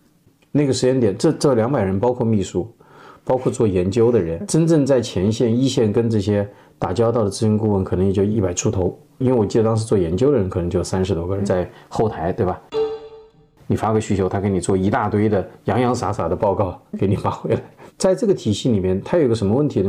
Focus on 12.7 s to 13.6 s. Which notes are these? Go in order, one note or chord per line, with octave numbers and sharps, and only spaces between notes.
D#4 A4 D5 G5